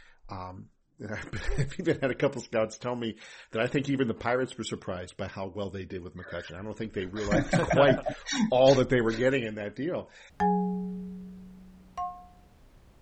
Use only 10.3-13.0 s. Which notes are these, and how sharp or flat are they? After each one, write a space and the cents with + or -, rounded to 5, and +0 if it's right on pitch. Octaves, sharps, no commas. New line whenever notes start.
F#3 +0 G#4 +0 G#5 -5
F5 +45 C6 +45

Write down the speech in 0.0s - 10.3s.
Um, I've even had a couple scouts tell me that I think even the Pirates were surprised by how well they did with McCutchen. I don't think they realized quite all that they were getting in that deal.